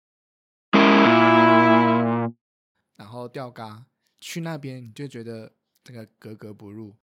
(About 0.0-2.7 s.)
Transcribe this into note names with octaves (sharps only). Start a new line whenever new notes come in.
G#3 C#4 E4 A#4
A#2